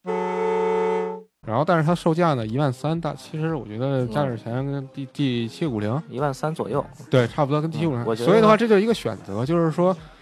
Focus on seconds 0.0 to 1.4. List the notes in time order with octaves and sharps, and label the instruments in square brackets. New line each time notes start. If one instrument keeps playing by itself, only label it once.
[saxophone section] F#3 G#4 A4